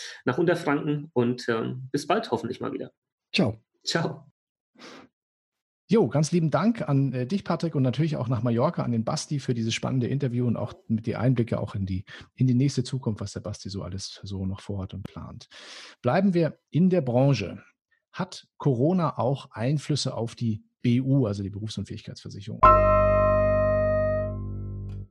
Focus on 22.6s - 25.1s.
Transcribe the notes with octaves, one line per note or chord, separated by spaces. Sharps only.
G1 D#5 C6 E6